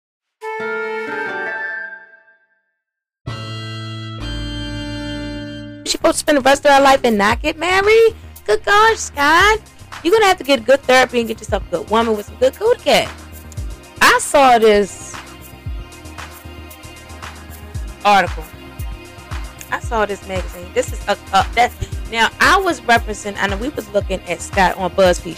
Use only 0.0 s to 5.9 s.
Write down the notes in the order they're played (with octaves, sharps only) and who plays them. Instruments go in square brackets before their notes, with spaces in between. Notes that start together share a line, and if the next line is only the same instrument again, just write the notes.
[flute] A4 [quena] B5
[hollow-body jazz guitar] A3 [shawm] A#4 [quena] F6
[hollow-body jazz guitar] D4 G#4 [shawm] A#4 [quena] G6
[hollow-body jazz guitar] G3 F#4 D5
[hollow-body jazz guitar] E5 [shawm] A5
[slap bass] A2 [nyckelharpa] E5 [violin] F6 G6
[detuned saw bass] G#1 [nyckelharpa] D4 [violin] F6 G6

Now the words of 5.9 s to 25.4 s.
She supposed to spend the rest of her life and not get married? Good gosh, Scott. You're gonna have to get good therapy and get yourself a good woman with some good cootie cat. I saw this article. I saw this magazine. This is uh, uh, a, a that now I was referencing. I know we was looking at Scott on BuzzFeed.